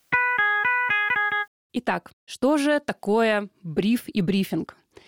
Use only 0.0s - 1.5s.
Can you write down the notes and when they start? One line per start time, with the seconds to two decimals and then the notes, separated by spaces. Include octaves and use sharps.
0.13 B4
0.38 G#4
0.65 B4
0.90 G#4
1.10 B4
1.16 G#4
1.32 G#4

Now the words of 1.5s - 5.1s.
Итак, что же такое бриф и брифинг?